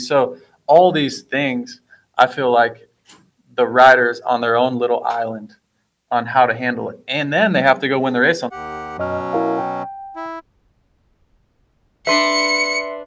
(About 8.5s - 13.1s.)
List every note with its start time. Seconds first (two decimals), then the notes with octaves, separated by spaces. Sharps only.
8.51 D#2 G4 F#5
8.98 F#2 B2 F#3 C#4 D#5 F6
9.33 E4 A#4 F5
9.58 G5
10.16 E4
12.07 D4 B4 E5 C6 C7 C#7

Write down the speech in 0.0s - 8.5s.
So all these things, I feel like the riders on their own little island on how to handle it, and then they have to go win the race on